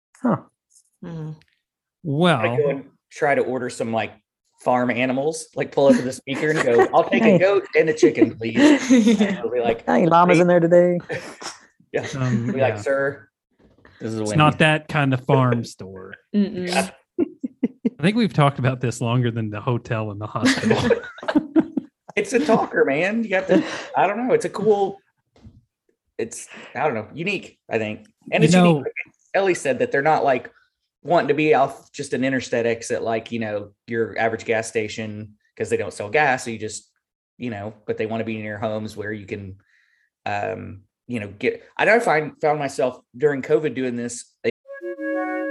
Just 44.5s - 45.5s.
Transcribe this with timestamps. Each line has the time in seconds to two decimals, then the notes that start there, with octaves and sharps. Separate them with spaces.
44.66 C#5
44.81 F4 C#5
44.96 D#4 C#5
45.13 F#4
45.27 C#5